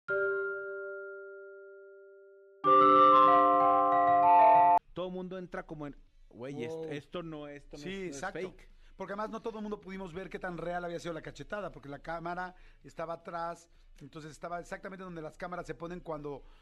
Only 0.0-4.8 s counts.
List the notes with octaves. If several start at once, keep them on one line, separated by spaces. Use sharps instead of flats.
G4 D5 F6
D4 G4 C5 D6
E6
D6
C6
F5
G5
F5
F5
A5
E5
F5